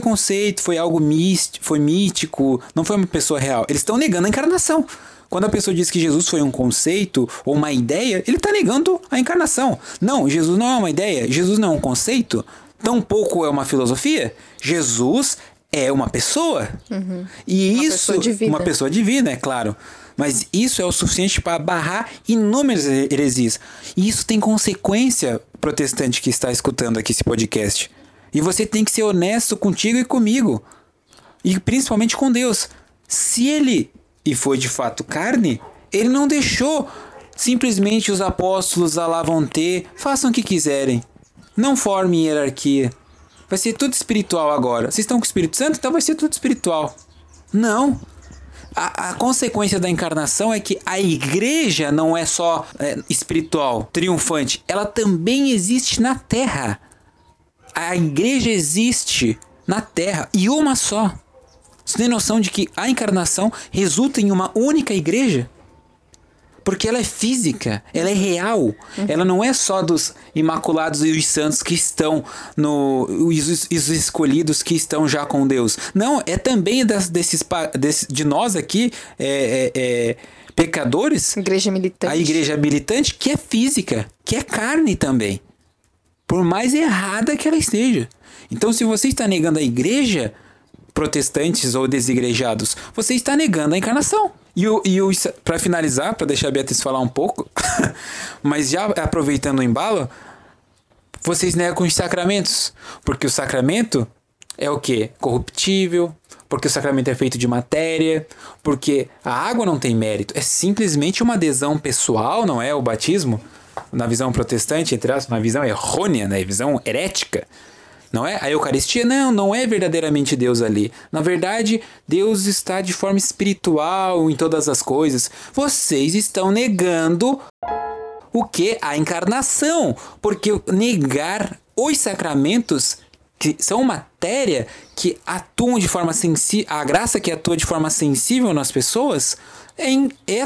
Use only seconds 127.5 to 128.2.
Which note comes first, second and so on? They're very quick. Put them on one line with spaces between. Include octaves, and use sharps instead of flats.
F5 B5 G#5 A4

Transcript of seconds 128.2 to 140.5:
o que? A encarnação. Porque negar os sacramentos que são matéria que atuam de forma sensível, a graça que atua de forma sensível nas pessoas é, é